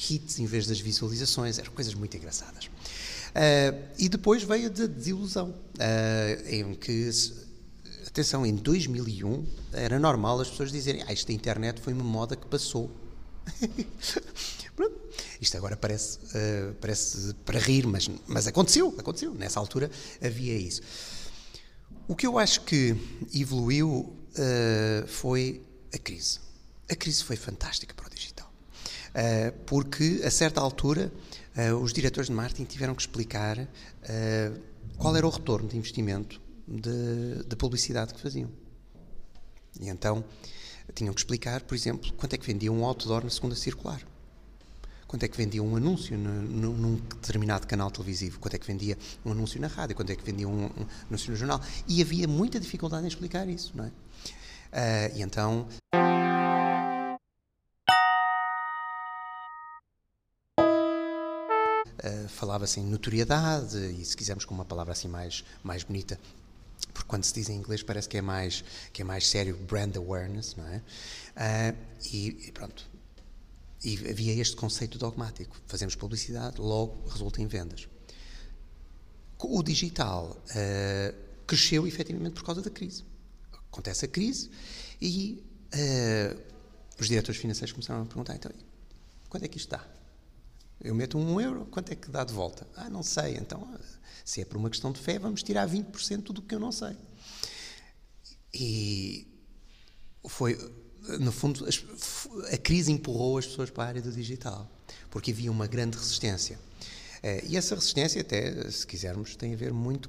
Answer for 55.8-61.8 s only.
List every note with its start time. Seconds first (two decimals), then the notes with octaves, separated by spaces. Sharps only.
55.93 F3 C4 G4 F#5
57.89 F#5 A#5 D#6 A#6
60.58 E4 D#5
61.50 A4